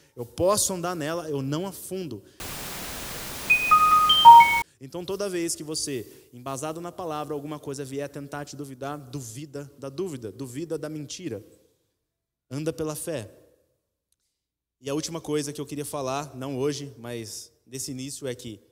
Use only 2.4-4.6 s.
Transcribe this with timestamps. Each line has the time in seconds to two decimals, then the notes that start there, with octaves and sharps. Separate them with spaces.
3.50 D#7
3.71 D#6
3.91 D#6
4.09 G7
4.25 A#5
4.40 C#7